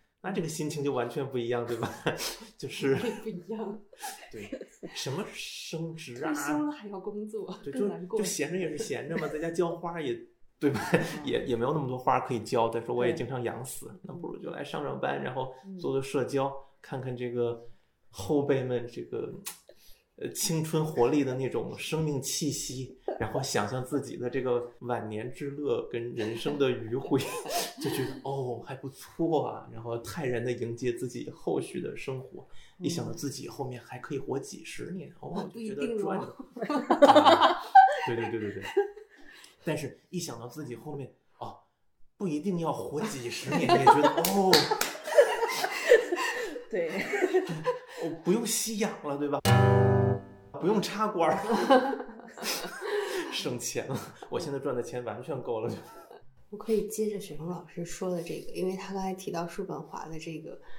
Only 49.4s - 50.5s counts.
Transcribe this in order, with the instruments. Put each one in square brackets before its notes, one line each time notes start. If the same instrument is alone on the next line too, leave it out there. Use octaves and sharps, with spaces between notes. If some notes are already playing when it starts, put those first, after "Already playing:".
[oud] G2 B2